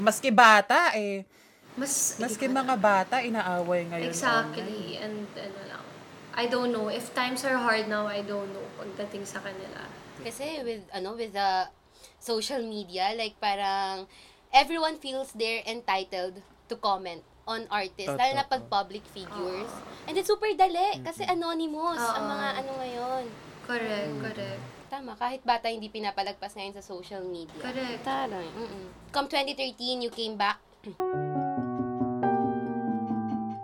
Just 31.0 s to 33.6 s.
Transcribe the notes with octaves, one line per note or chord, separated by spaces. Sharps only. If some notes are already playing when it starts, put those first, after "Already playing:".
Already playing: F#4 F#5
D3
C#4
B2
B2
B2
A#3 G4 G5
B2
A#3
A2
A2
A2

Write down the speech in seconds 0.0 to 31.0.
Maski bata eh. Mas, Maski mga bata, inaaway ngayon. Exactly. And ano lang. I don't know. If times are hard now, I don't know pagdating sa kanila. Kasi with, ano, with the social media, like parang everyone feels they're entitled to comment on artists, lalo na pag public figures. And it's super dali, kasi anonymous ang Oo. mga ano ngayon. Correct, correct. Tama, kahit bata hindi pinapalagpas ngayon sa social media. Correct. Taray. Mm-mm. Come 2013, you came back